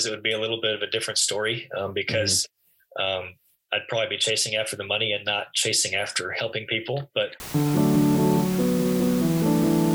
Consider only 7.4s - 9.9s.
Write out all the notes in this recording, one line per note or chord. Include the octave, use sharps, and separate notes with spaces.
D3
F#3 A3 D4
D3
F#3 A3 D4
F#3
B3 F#4
F#3
B3 F#4
E3
A3 D4
E3